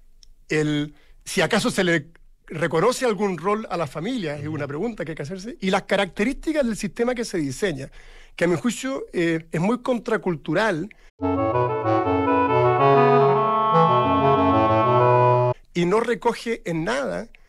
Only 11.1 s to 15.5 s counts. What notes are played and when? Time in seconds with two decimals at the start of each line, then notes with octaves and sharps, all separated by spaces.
11.22 F#2 A4
11.37 A2 C#5
11.53 B2 B4
11.69 A4
11.84 A2 F#4
12.05 F#2 A4
12.27 F#2 B4
12.47 B2 A4
12.64 F#4
12.79 C#3 C#4
12.95 B3
13.10 B3
13.19 A3
13.27 F#3
13.35 A3
13.73 E3
13.89 B2
14.05 F#2
14.21 C#3
14.37 F#2
14.52 A2
14.68 A2
14.84 B2
15.00 B4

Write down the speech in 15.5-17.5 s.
y no recoge en nada